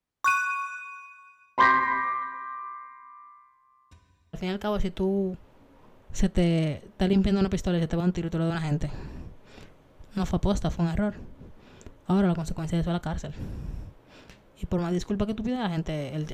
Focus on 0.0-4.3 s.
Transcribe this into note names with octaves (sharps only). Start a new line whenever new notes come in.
C#6 F#6 D#7
B5 C6 D6 G6 A#6 B6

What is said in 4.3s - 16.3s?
al fin y al cabo si tú se te está limpiando una pistola y se te va un tiro y tú lo de una gente, no fue aposta, fue un error. Ahora la consecuencia eso es la cárcel. Y por más disculpa que tú pidas, la gente,